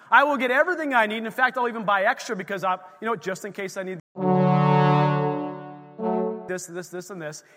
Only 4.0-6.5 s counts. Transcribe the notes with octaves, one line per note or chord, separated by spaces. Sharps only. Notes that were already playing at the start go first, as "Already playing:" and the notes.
D3 F#3
F#3 A3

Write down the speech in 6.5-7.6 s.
this, this, this, and this.